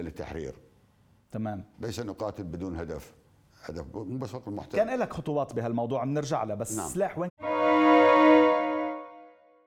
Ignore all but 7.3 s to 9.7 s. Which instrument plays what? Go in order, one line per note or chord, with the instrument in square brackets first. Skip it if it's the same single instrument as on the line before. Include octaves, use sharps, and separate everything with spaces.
[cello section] D#4 B4 C#5 F5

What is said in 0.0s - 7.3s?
للتحرير. تمام. ليس نقاتل بدون هدف. هدف مو بس فقط المحتل. كان لك خطوات بهالموضوع بنرجع لها بس نعم. السلاح وين